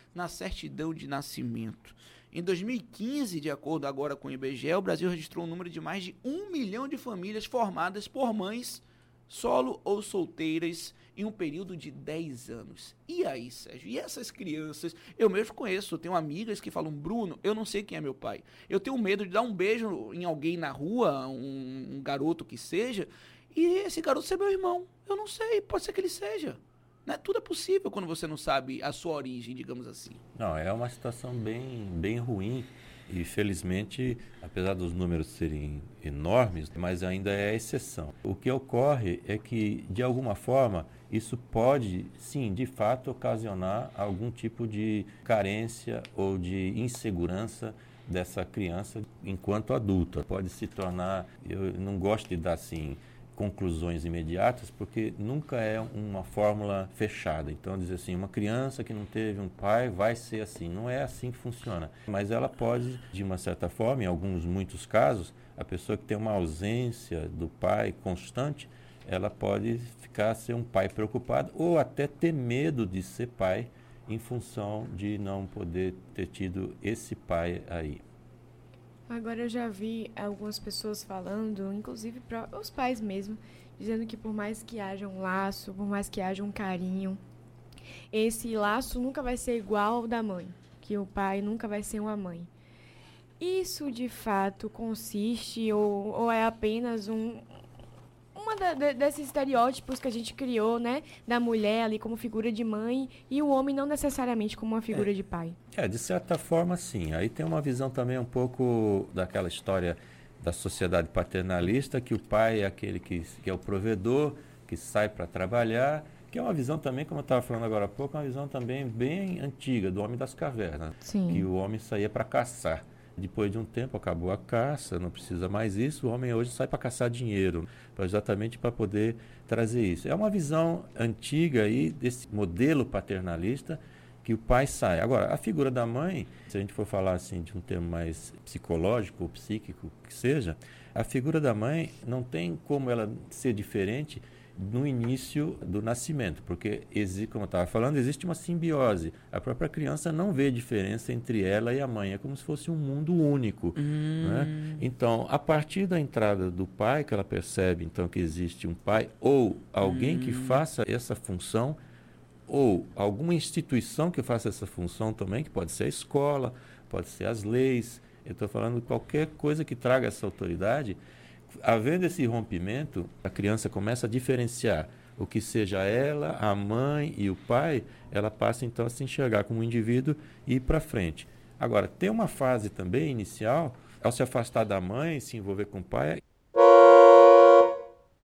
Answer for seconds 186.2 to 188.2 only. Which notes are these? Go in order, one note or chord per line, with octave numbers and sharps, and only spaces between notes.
F4 A#4 B4 C#5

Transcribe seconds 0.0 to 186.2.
na certidão de nascimento. Em 2015, de acordo agora com o IBGE, o Brasil registrou um número de mais de 1 milhão de famílias formadas por mães solo ou solteiras em um período de 10 anos. E aí, Sérgio? E essas crianças? Eu mesmo conheço, tenho amigas que falam, Bruno, eu não sei quem é meu pai. Eu tenho medo de dar um beijo em alguém na rua, um, um garoto que seja, e esse garoto ser meu irmão. Eu não sei, pode ser que ele seja. Né? Tudo é possível quando você não sabe a sua origem, digamos assim. Não, é uma situação bem, bem ruim e felizmente, apesar dos números serem enormes, mas ainda é a exceção. O que ocorre é que, de alguma forma, isso pode, sim, de fato, ocasionar algum tipo de carência ou de insegurança dessa criança enquanto adulta. Pode se tornar, eu não gosto de dar assim conclusões imediatas, porque nunca é uma fórmula fechada. Então, dizer assim, uma criança que não teve um pai vai ser assim. Não é assim que funciona. Mas ela pode, de uma certa forma, em alguns, muitos casos, a pessoa que tem uma ausência do pai constante, ela pode ficar a ser um pai preocupado ou até ter medo de ser pai em função de não poder ter tido esse pai aí. Agora eu já vi algumas pessoas falando, inclusive os pais mesmo, dizendo que por mais que haja um laço, por mais que haja um carinho, esse laço nunca vai ser igual ao da mãe, que o pai nunca vai ser uma mãe. Isso de fato consiste ou, ou é apenas um, da, de, desses estereótipos que a gente criou, né? Da mulher ali como figura de mãe e o homem não necessariamente como uma figura é. de pai. É, de certa forma, sim. Aí tem uma visão também um pouco daquela história da sociedade paternalista, que o pai é aquele que, que é o provedor, que sai para trabalhar, que é uma visão também, como eu estava falando agora há pouco, uma visão também bem antiga do homem das cavernas, Sim. que o homem saía para caçar. Depois de um tempo acabou a caça, não precisa mais isso. O homem hoje sai para caçar dinheiro, exatamente para poder trazer isso. É uma visão antiga aí desse modelo paternalista que o pai sai. Agora, a figura da mãe, se a gente for falar assim de um termo mais psicológico ou psíquico que seja, a figura da mãe não tem como ela ser diferente no início do nascimento, porque, como eu estava falando, existe uma simbiose. A própria criança não vê diferença entre ela e a mãe, é como se fosse um mundo único. Hum. Né? Então, a partir da entrada do pai, que ela percebe então que existe um pai ou alguém hum. que faça essa função, ou alguma instituição que faça essa função também, que pode ser a escola, pode ser as leis, eu estou falando qualquer coisa que traga essa autoridade, havendo esse rompimento, a criança começa a diferenciar o que seja ela, a mãe e o pai, ela passa então a se enxergar como um indivíduo e ir para frente. Agora, tem uma fase também inicial, ao se afastar da mãe, se envolver com o pai,